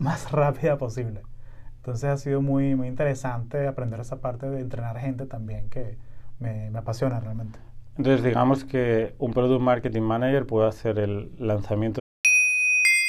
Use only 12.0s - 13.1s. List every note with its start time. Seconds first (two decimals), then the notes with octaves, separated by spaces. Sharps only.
12.25 D#7
12.85 C7